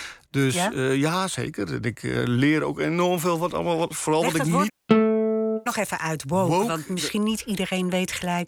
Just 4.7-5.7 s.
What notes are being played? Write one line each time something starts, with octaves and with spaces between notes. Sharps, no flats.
A3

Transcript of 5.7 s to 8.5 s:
nog even uit, woke, Woke, Want misschien niet iedereen weet gelijk.